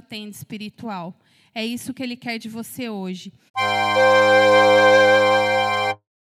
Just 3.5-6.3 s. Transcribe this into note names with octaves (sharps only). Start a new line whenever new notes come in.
G#2 G5 C6
C5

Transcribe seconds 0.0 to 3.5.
tenda espiritual. É isso que ele quer de você hoje.